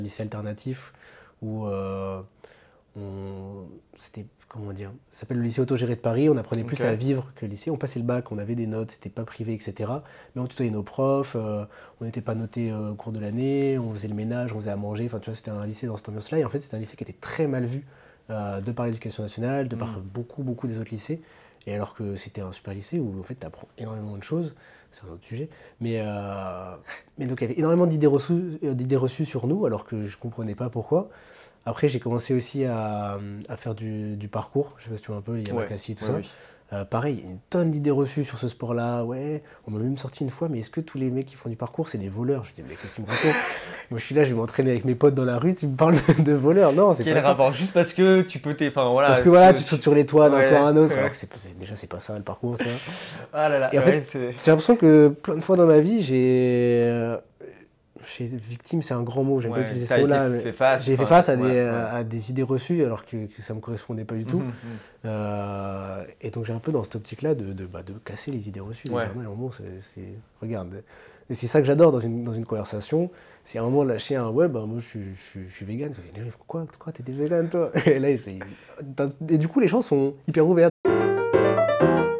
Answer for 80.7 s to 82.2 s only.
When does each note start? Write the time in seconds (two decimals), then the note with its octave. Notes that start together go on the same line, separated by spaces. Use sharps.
80.85 A2 G3 F4
81.01 G4
81.17 A#4
81.33 A2 G3 C5
81.44 D5
81.57 E5
81.68 D5
81.80 E2 E3 G3 C5
81.97 A#4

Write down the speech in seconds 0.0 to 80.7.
lycée alternatif, où on- c'était comment dire Ça s'appelle le lycée autogéré de Paris. On apprenait plus à vivre que le lycée. On passait le bac, on avait des notes, c'était pas privé, etc. Mais on tutoyait nos profs, euh, on n'était pas noté euh, au cours de l'année, on faisait le ménage, on faisait à manger. Enfin, tu vois, c'était un lycée dans cette ambiance-là. Et en fait, c'était un lycée qui était très mal vu euh, de par l'éducation nationale, de par Mm. beaucoup, beaucoup des autres lycées. Et alors que c'était un super lycée où en fait, tu apprends énormément de choses. C'est un autre sujet. Mais, mais donc, il y avait énormément d'idées reçues, sur nous, alors que je comprenais pas pourquoi. Après, j'ai commencé aussi à, à faire du, du parcours. Je sais pas si tu vois un peu les Yamakasi et tout Ouais, ça. oui. Euh, pareil, il y a une tonne d'idées reçues sur ce sport-là. Ouais, on m'a même sorti une fois, mais est-ce que tous les mecs qui font du parcours, c'est des voleurs? Je dis, mais qu'est-ce que tu me racontes? Moi, je suis là, je vais m'entraîner avec mes potes dans la rue, tu me parles de voleurs Non, c'est Quel pas ça. rapport? Juste parce que tu peux t'es, enfin voilà. Parce que voilà, tu sautes sur les toits d'un Ouais, toit à un autre, ouais. alors que c'est, déjà, c'est pas ça le parcours, vois. Ah là là. Et en ouais, c'est- J'ai l'impression que plein de fois dans ma vie, j'ai. Euh, j'ai victime, c'est un grand mot, j'aime ouais, pas utiliser ce mot-là. fait face. J'ai fait face à, ouais, des, ouais. à des idées reçues alors que, que ça me correspondait pas du tout. Mhm, mhm. Euh, et donc j'ai un peu dans cette optique-là de, de, bah, de casser les idées reçues. dire, non, moment, c'est, c'est- regarde. Et c'est ça que j'adore dans une, dans une conversation. C'est à un moment lâcher un ouais, bah, moi je suis, je, suis- je suis vegan. Quoi, quoi T'étais vegan toi? Et là, ils, et du coup, les gens sont hyper ouverts.